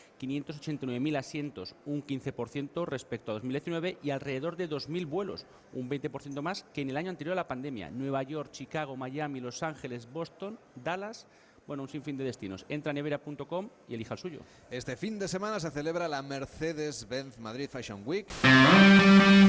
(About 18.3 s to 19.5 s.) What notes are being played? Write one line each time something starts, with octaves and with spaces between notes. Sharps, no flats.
C3
G3
G3
G3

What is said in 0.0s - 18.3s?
589.000 asientos, un 15% respecto a 2019 y alrededor de 2.000 vuelos, un 20% más que en el año anterior a la pandemia. Nueva York, Chicago, Miami, Los Ángeles, Boston, Dallas, bueno, un sinfín de destinos. Entra en iberia.com y elija el suyo. Este fin de semana se celebra la Mercedes-Benz Madrid Fashion Week.